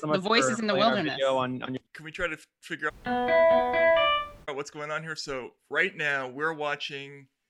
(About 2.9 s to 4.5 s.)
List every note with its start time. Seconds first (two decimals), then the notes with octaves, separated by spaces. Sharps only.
3.06 B3
3.28 E4
3.51 B3
3.73 E4
3.97 D5